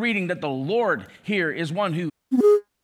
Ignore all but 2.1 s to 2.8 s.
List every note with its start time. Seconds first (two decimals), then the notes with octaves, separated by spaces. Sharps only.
2.32 C4
2.37 B3
2.42 G#4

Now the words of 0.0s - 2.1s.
reading that the Lord here is one who